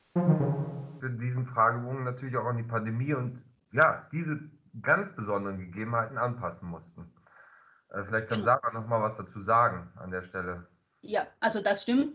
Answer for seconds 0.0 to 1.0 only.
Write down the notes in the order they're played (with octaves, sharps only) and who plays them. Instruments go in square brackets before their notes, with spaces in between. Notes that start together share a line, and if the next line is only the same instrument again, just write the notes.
[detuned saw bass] F3
D#3
C#3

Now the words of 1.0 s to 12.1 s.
wir diesen Fragebogen natürlich auch an die Pandemie und ja, diese ganz besonderen Gegebenheiten anpassen mussten. Äh, vielleicht kann genau. Sarah noch mal was dazu sagen an der Stelle. Ja, also das stimmt